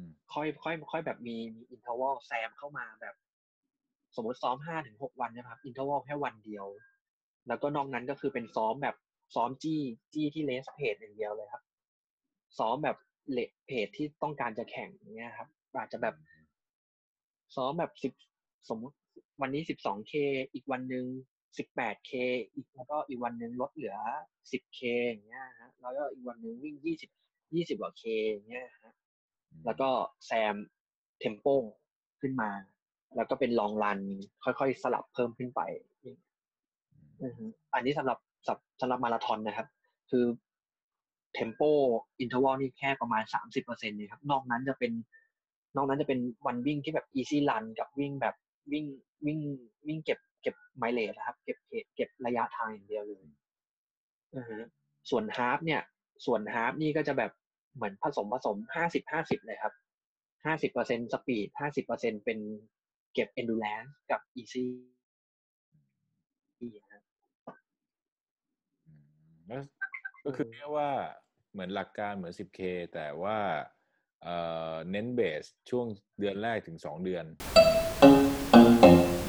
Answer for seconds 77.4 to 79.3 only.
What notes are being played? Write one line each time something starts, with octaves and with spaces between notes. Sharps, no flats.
E5
C#3
A#2
F2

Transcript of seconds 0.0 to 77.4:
ค่อยค่อยค่อยแบบมีมี interval แซมเข้ามาแบบ สมมติซ้อมห้าถึงหกวันนะครับ interval แค่วันเดียว แล้วก็นอกนั้นก็คือเป็นซ้อมแบบซ้อมจี้ จี้ที่ race pace อย่างเดียวเลยครับ ซ้อมแบบ race pace ที่ต้องการจะแข่งเงี้ยครับ อาจจะแบบ ซ้อมแบบสิบสมมติ วันนี้สิบสอง K อีกวันหนึ่ง สิบแปด K อีกแล้วก็อีกวันหนึ่งลดเหลือ สิบ K อย่างเงี้ยฮะแล้วก็อีกวันหนึ่งวิ่งยี่สิบ ยี่สิบกว่า K อย่างเงี้ยฮะ แล้วก็แซม tempo ขึ้นมา แล้วก็เป็น long run ค่อยๆสลับเพิ่มขึ้นไปอันนี้สำหรับสำหรับมาราธอนนะครับคือ tempo interval นี่แค่ประมาณสามสิบเปอร์เซ็นต์เลยครับ นอกนั้นจะเป็น นอกนั้นจะเป็นวันวิ่งที่แบบ easy run กับวิ่งแบบ วิ่งวิ่ง วิ่งเก็บเก็บ mileage นะครับ เก็บ เก็บระยะทางอย่างเดียวเลยอ ส่วน half เนี่ย ส่วน half นี่ก็จะแบบ เหมือนผสมผสมห้าสิบห้าสิบเลยครับ ห้าสิบเปอร์เซ็นต์ speed ห้าสิบเปอร์เซ็นต์เป็น เก็บ endurance กับ easy ก็คือเรียกว่า เหมือนหลักการเหมือน 10K แต่ว่าเอ่ อเน้น base ช่วง เดือนแรกถึงสองเดือน